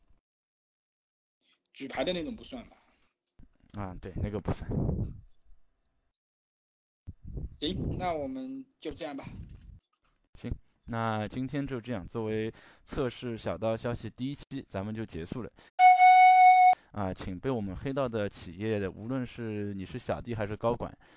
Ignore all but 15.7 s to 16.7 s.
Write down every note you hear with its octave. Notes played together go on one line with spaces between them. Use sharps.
F#5
F#5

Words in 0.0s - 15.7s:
举牌的那种不算吧？啊，对，那个不算。行，那我们就这样吧。行，那今天就这样，作为测试小道消息第一期，咱们就结束了。